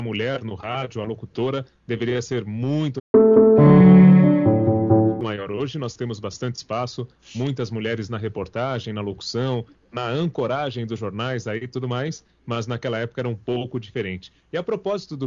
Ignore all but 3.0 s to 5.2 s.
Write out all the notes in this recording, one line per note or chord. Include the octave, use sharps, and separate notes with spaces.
A3
A3
D3 F#3
D3
D3
D4
A2
A2
A2